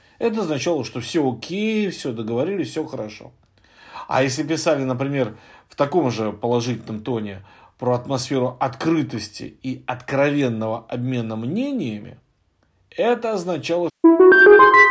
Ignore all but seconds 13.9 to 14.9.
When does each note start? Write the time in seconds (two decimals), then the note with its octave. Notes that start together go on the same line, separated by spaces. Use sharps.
14.04 E4
14.20 F#4
14.32 G6
14.46 G#4
14.59 C6
14.74 B6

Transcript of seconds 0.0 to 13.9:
это означало, что все окей, все договорились, все хорошо. А если писали, например, в таком же положительном тоне про атмосферу открытости и откровенного обмена мнениями, это означало,